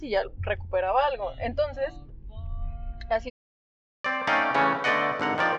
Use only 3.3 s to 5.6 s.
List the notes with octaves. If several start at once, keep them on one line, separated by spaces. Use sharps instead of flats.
C4 D5
A3 C#4 D#4 D5 F5 G5
C#3 E3 A3 C#4
D3 A3 B3 D5 D#5 F#5
G#1 D3 F#5 A#5
D#3 F3 D5